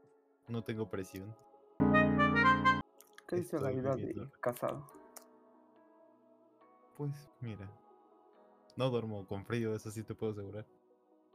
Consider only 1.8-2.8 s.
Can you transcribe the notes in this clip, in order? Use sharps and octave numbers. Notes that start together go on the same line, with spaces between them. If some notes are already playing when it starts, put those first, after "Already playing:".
Already playing: F2 D3 G#3
D#5
D5
A#4
C5
C5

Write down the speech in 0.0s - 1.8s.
No tengo presión.